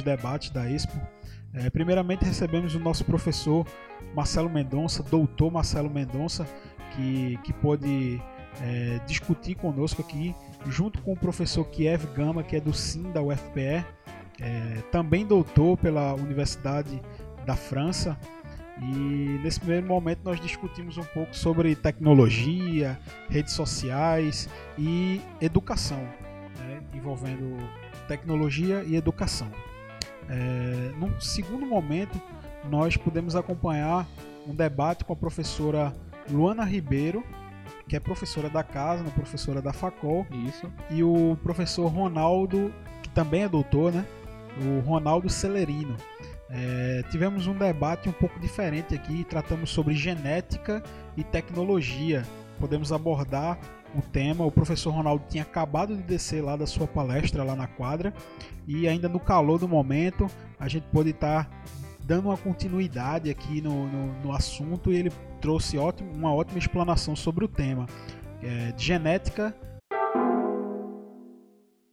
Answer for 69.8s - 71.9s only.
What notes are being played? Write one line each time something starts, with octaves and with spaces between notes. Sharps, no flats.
G4 A4 E5
G#3 B3 F4